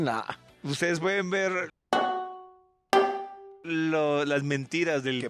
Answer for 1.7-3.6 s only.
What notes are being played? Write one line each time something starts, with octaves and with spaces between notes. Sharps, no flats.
F#4
G4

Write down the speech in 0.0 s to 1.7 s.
nada. Ustedes pueden ver